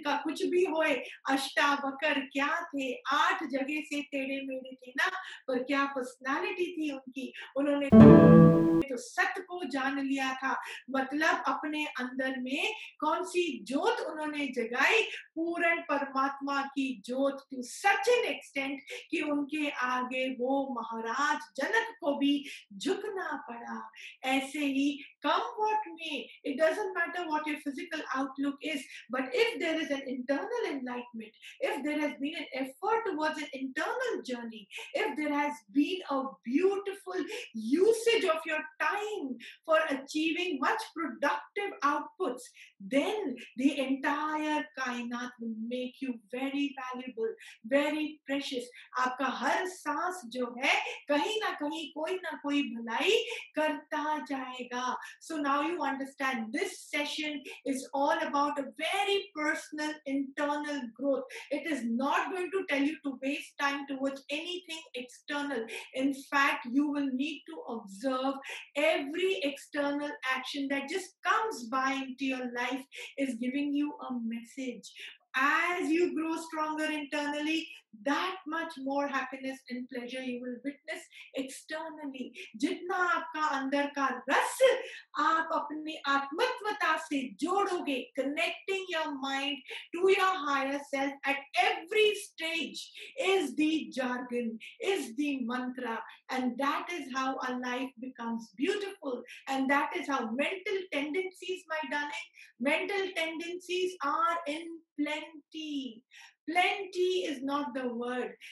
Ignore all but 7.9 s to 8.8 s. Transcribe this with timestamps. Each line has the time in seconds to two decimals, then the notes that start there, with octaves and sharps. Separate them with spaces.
7.92 A3
8.00 D3
8.08 E3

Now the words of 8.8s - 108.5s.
तो सत्य को जान लिया था। मतलब अपने अंदर में कौन सी जोत उन्होंने जगाई? पूर्ण परमात्मा की जोत टू सच एन एक्सटेंट कि उनके आगे वो महाराज जनक को भी झुकना पड़ा। ऐसे ही come what may it doesn't matter what your physical outlook is but if there is an internal enlightenment if there has been an effort towards an internal journey if there has been a beautiful usage of your time for achieving much productive outputs then the entire kainat will make you very valuable very precious आपका हर सांस जो है कहीं ना कहीं कोई ना कोई भलाई करता जाएगा so now you understand this session is all about a very personal internal growth it is not going to tell you to waste time towards anything external in fact you will need to observe every external action that just comes by into your life is giving you a message as you grow stronger internally, that much more happiness and pleasure you will witness externally. जितना आपका अंदर का रस आप अपनी आत्मत्वता से जोड़ोगे connecting your mind to your higher self at every stage is the jargon, is the mantra, and that is how a life becomes beautiful, and that is how mental tendencies, my darling, mental tendencies are in plenty. Plenty is not the word.